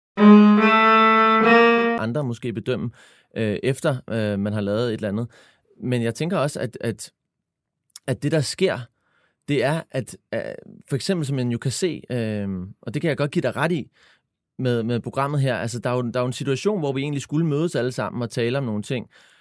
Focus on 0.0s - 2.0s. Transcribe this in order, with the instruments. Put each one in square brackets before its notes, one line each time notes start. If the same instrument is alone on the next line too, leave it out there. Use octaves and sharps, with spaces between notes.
[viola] G#3
A3
A#3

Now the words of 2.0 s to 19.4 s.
andre måske bedømme, øh, efter øh, man har lavet et eller andet. Men jeg tænker også, at, at, at det, der sker, det er, at øh, for eksempel, som man jo kan se, øh, og det kan jeg godt give dig ret i, med, med programmet her, altså der er, jo, der er jo en situation, hvor vi egentlig skulle mødes alle sammen og tale om nogle ting,